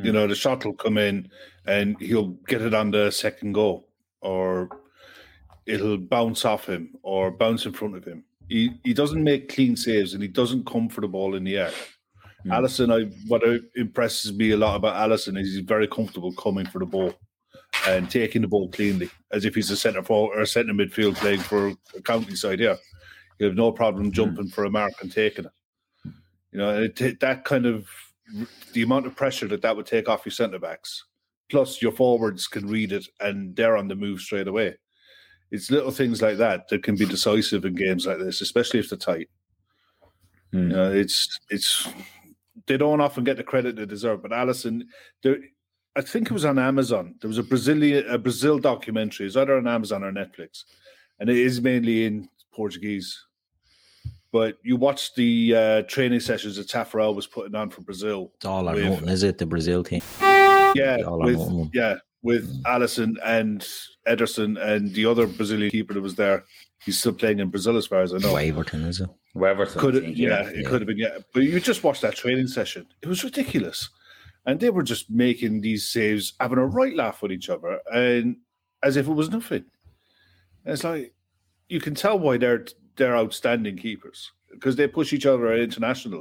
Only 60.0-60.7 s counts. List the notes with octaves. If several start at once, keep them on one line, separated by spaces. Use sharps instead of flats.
G4